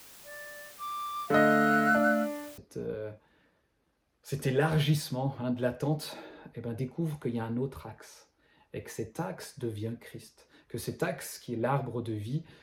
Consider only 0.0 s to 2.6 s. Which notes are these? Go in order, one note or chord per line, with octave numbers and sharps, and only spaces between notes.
D5
D6
D3 A3 D#5 F5 E6 F#6
D4